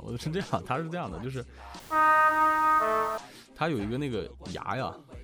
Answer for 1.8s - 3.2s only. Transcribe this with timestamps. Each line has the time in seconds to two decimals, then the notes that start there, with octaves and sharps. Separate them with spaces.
1.92 D#4
2.30 D#4
2.80 A3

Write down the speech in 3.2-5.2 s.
他有一个那个牙呀，